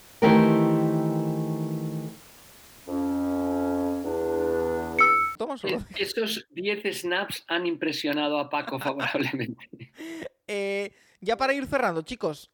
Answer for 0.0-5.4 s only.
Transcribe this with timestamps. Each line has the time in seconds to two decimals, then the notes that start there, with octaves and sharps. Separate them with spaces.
0.22 D#3 E3 A3 C4 G4 A#4
2.87 F2 C#4
4.04 E2 D4
4.99 E6 C#7